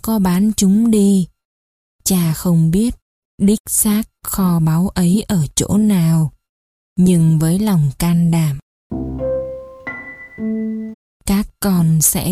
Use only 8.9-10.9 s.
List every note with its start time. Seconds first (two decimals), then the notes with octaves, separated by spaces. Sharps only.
8.91 C2
9.19 C5
9.87 B6
10.38 A3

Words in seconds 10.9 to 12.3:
các con sẽ